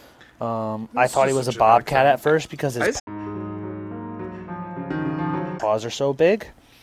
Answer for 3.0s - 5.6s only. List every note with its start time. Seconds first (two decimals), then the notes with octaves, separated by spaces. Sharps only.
3.07 G#2
3.26 G#3
3.35 F#3
3.63 F#3
3.91 A#3
4.19 F#3
4.48 F3
4.76 C#3
4.90 D#3
5.05 C#3
5.19 F3
5.34 F#3